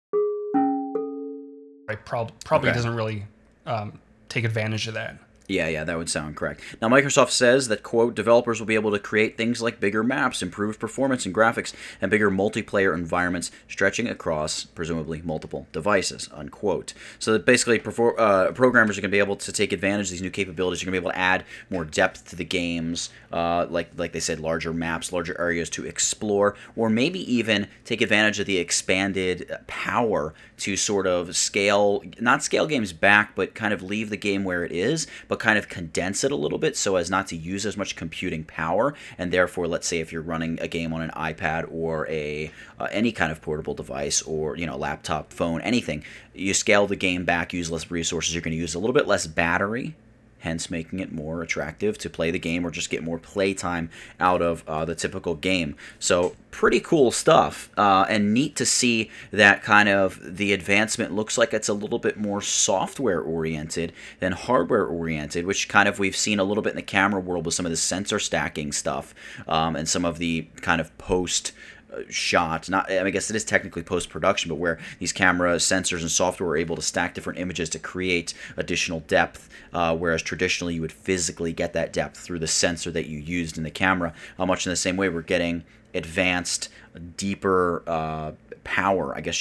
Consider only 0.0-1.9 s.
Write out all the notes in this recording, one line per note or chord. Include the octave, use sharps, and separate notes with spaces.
G#4
C#4
A4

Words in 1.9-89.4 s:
I prob- probably Okay. doesn't really um, take advantage of that. Yeah, yeah, that would sound correct. Now, Microsoft says that, quote, developers will be able to create things like bigger maps, improved performance and graphics, and bigger multiplayer environments stretching across, presumably, multiple devices, unquote. So that basically, perfor- uh, programmers are going to be able to take advantage of these new capabilities. You're going to be able to add more depth to the games, uh, like, like they said, larger maps, larger areas to explore, or maybe even take advantage of the expanded uh, power to sort of scale, not scale games back, but kind of leave the game where it is, but kind of condense it a little bit so as not to use as much computing power. And therefore, let's say if you're running a game on an iPad or a uh, any kind of portable device or you know laptop, phone, anything, you scale the game back, use less resources. You're going to use a little bit less battery hence making it more attractive to play the game or just get more playtime out of uh, the typical game. So, pretty cool stuff, uh, and neat to see that kind of the advancement looks like it's a little bit more software oriented than hardware oriented, which kind of we've seen a little bit in the camera world with some of the sensor stacking stuff um, and some of the kind of post shot not i guess it is technically post-production but where these camera sensors and software are able to stack different images to create additional depth uh, whereas traditionally you would physically get that depth through the sensor that you used in the camera uh, much in the same way we're getting advanced deeper uh, power i guess